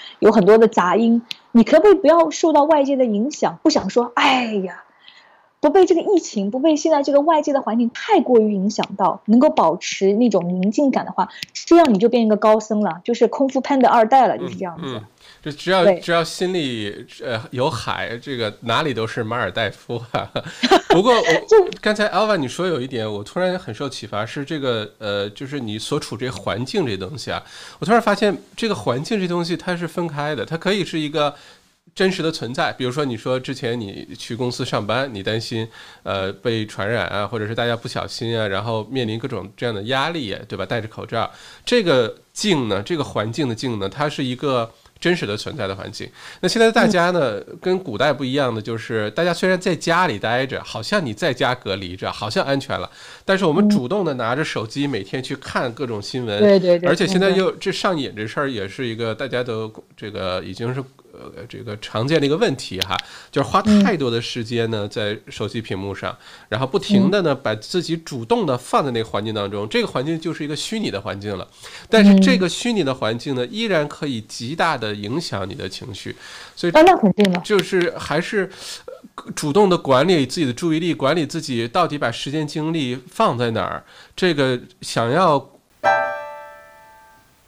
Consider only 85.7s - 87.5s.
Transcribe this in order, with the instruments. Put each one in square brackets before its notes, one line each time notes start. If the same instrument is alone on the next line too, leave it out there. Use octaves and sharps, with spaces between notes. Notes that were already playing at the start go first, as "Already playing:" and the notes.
[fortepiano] D5 E5 G5 A5